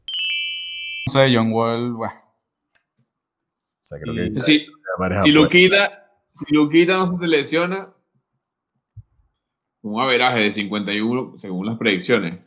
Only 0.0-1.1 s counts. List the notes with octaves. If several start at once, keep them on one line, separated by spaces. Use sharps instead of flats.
G7
F#7
E7
G7
D7